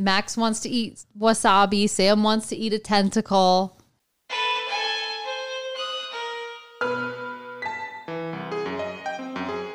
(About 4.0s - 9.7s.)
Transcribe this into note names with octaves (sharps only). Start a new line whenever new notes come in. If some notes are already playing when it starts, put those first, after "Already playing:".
A4 B4
A4 G#5
C5
D#6 F#6
A#4
B2 B4 F6
A5 B6
E3
C2
G#4
F#2
D#5
G5
C4
F#2
G#4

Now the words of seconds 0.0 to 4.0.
Max wants to eat wasabi. Sam wants to eat a tentacle.